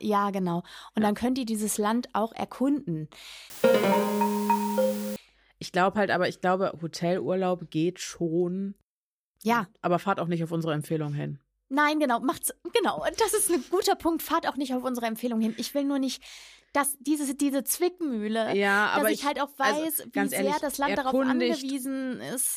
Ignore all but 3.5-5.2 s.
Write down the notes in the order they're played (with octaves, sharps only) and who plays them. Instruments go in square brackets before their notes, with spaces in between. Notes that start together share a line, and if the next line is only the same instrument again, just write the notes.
[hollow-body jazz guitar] A#3 [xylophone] C5
[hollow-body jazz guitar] G#3
G3
[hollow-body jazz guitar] G#3 [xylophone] A#5
[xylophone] A#5
A#5
C5